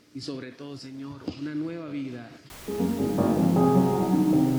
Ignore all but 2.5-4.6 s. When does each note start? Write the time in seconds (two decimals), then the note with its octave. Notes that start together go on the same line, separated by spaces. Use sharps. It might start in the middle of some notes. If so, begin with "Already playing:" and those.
2.68 G#3
2.79 F#2 A#3
2.99 G#1 G#3
3.18 G#1 A#3
3.37 F3 C4
3.56 C3 G#4
3.74 F#3
3.94 C2
4.13 D#3
4.33 C3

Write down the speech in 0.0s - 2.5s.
y sobre todo, Señor, una nueva vida